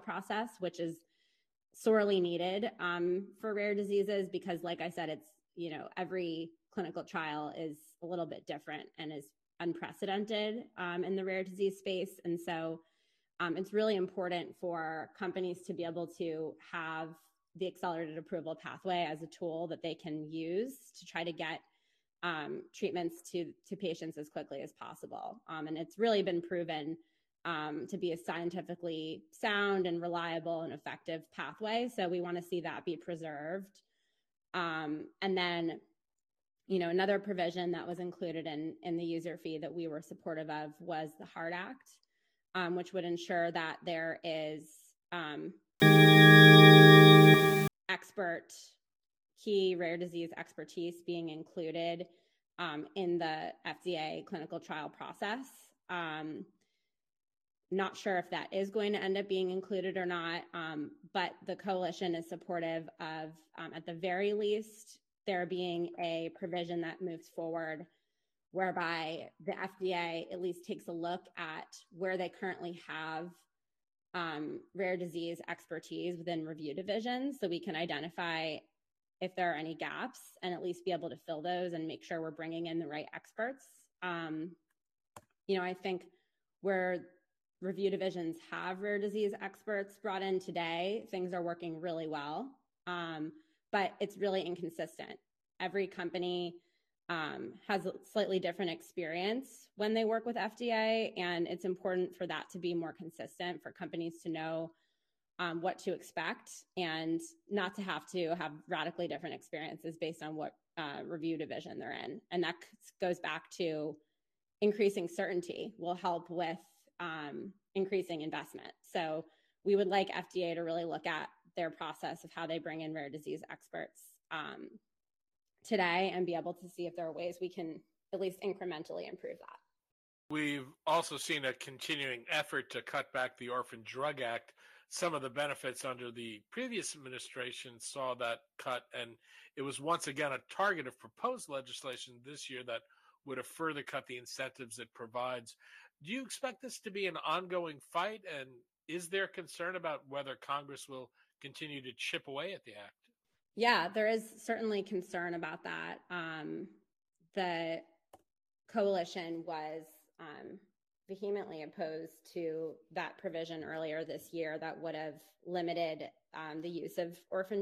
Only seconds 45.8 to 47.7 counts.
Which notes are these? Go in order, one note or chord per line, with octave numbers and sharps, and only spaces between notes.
D#3 G#3 G4 D6 G#6 A#6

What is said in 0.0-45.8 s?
process, which is sorely needed um, for rare diseases because, like I said, it's you know every clinical trial is a little bit different and is unprecedented um, in the rare disease space. And so um, it's really important for companies to be able to have the accelerated approval pathway as a tool that they can use to try to get um, treatments to, to patients as quickly as possible. Um, and it's really been proven um, to be a scientifically sound and reliable and effective pathway. So we want to see that be preserved. Um, and then you know, another provision that was included in, in the user fee that we were supportive of was the HEART Act, um, which would ensure that there is um,